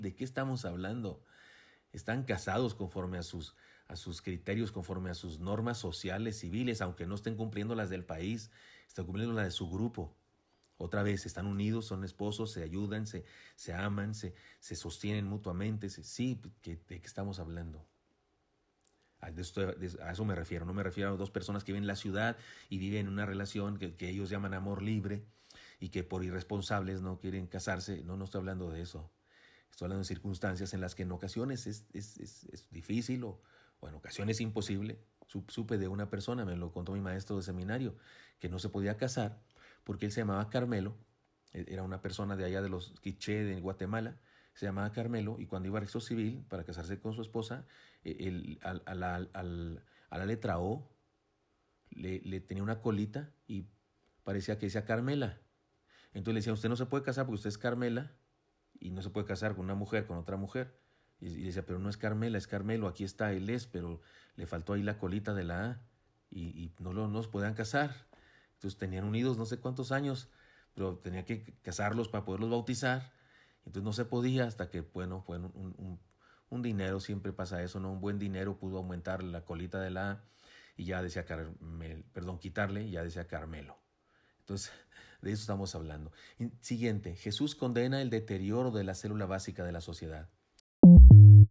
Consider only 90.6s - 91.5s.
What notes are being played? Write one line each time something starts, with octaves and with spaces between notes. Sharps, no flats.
F3
B1
G#2